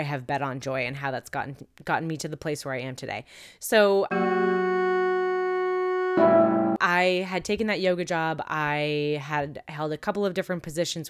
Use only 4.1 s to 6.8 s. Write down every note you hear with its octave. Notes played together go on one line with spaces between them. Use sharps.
F#3 A#3 F#4 G4
A2 G3 E4